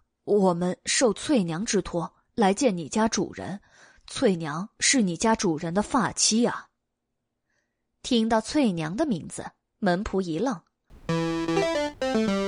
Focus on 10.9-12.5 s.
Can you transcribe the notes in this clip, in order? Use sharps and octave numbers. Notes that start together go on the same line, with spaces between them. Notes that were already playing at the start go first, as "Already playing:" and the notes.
E3
E3
G4
E4
D4
C4
A3
G3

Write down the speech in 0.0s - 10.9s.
我们受翠娘之托来见你家主人。”翠娘是你家主人的发妻啊！听到翠娘的名字，门仆一愣，